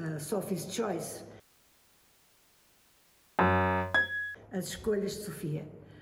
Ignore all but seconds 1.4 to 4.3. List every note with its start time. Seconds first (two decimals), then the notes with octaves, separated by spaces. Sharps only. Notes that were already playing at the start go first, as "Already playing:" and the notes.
3.39 F#2
3.94 G#6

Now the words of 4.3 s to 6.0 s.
As Escolhas de Sofia.